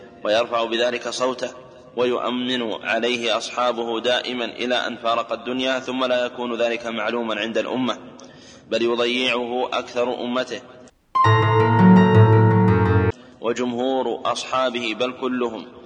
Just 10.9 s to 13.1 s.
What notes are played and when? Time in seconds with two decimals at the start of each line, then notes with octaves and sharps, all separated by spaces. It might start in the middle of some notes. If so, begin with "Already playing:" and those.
11.15 C6
11.24 A2 A#5
11.42 A2
11.60 A#3
11.79 F#3
11.96 A2 A#5
12.14 A2
12.32 A#3
12.51 F#3
12.68 F#2
12.85 F#2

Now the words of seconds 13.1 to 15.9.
وجمهور أصحابه بل كلهم